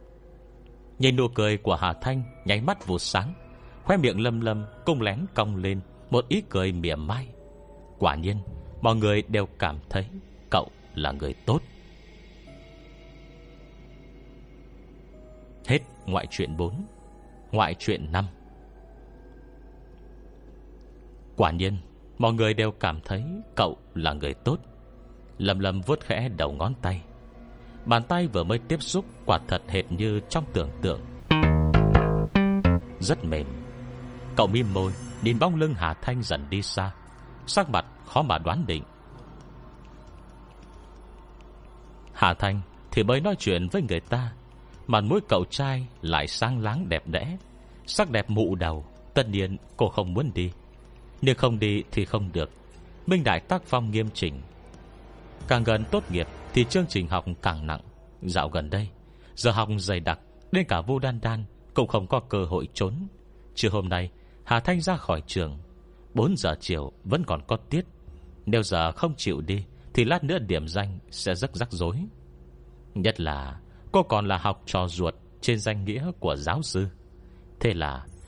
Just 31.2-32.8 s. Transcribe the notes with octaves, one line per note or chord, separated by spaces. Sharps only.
D#3
D#2
G#1
G#1
G3
F2